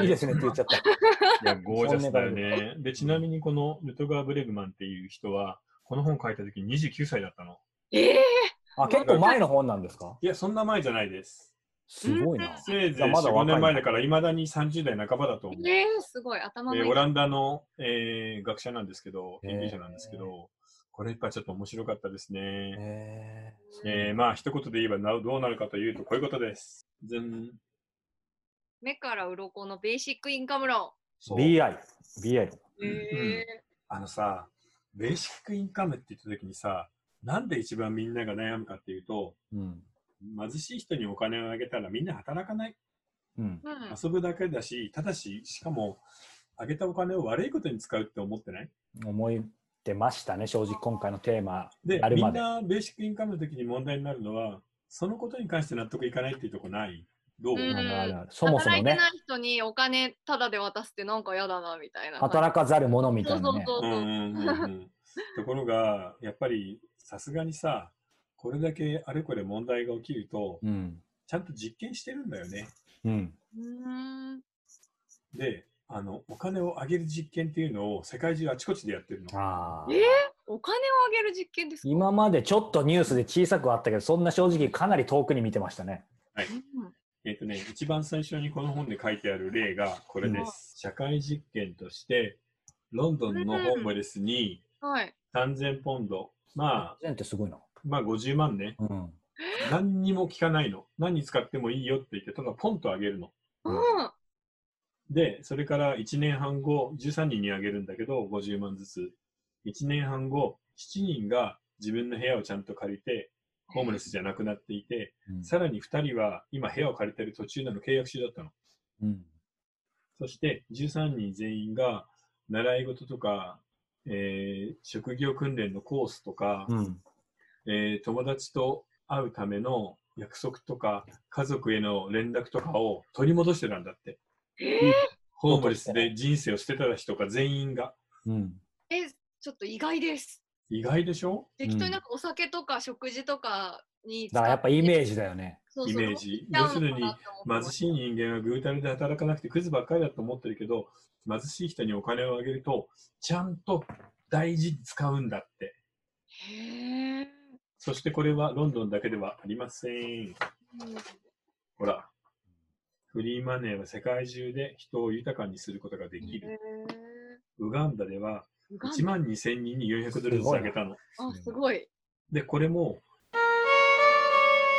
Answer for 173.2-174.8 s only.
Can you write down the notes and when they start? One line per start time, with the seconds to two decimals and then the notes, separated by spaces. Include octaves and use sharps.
173.34 A#4
173.66 C#5
173.99 D5
174.31 C#5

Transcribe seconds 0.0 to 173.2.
いいですねって言っちゃった。いや、ゴージャスだよね。で、ちなみにこのルトガー・ブレグマンっていう人は、この本書いた時29歳だったの。ええあ、結構前の本なんですか？いや、そんな前じゃないです。すごいな。せいぜい4、じゃあまだ若い5年前だから、未だに30代半ばだと思う。ええすごい。頭のいいえーオランダの、えー学者なんですけど、研究者なんですけど、これやっぱちょっと面白かったですね。ええーまあ、一言で言えばなどうなるかというと、こういうことです。全目から鱗のベーシックインカム論。BI。BI。ええあのさ、ベーシックインカムって言った時にさ、なんで一番みんなが悩むかっていうと、うん。貧しい人にお金をあげたらみんな働かない。うん。うん。遊ぶだけだし、ただし、しかも、あげたお金を悪いことに使うって思ってない？思いてましたね、正直今回のテーマで、みんやるまで。なベーシックインカムの時に問題になるのは、そのことに関して納得いかないっていうとこない？どう、うんあるあるあるそもそもね、働いてない人にお金タダで渡すってなんか嫌だな、みたいな。働かざる者みたいなね。そうそうう。んうんうんうん。ところが、やっぱり、さすがにさ、これだけあれこれ問題が起きると、うん。ちゃんと実験してるんだよね。うん。うーん。で、あの、お金をあげる実験っていうのを世界中あちこちでやってるの。ああえ。お金をあげる実験ですか？今までちょっとニュースで小さくはあったけど、そんな正直かなり遠くに見てましたね。うんえっ、とね、一番最初にこの本で書いてある例がこれです。社会実験として、ロンドンのホームレスにはい。3000ポンド、まあ、全ってすごいな。まあ50万ね、うん。何にも聞かないの。何に使ってもいいよって言って、ただポンとあげるの。うん。で、それから1年半後、13人にあげるんだけど、50万ずつ。1年半後、7人が自分の部屋をちゃんと借りて、ホームレスじゃなくなっていて、うんさらに2人は今部屋を借りてる途中なの契約中だったの。うん。そして13人全員が 習い事とか、えー職業訓練のコースとか、うん。えー友達と会うための約束とか、家族への連絡とかを取り戻してたんだって。えホームレスで人生を捨てた人が全員が。うん。え、ちょっと意外です。意外でしょ？適当になんかお酒とか食事とかにだからやっぱイメージジだよね。イメージ。要要するに、貧しい人間はぐうたらで働かなくてクズばっかりだと思ってるけど、貧しい人にお金をあげると、ちゃんと大事に使うんだって。へえ。そしてこれはロンドンだけではありません。ほら。フリーマネーは世界中で人を豊かにすることができる。ウガンダでは1万2000人に400ドルずつあげたの。あ、すごい。で、これも